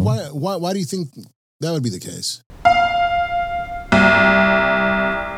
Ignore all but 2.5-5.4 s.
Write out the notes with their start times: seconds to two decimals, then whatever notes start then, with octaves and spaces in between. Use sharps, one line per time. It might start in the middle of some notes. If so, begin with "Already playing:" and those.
2.65 F5
3.92 C2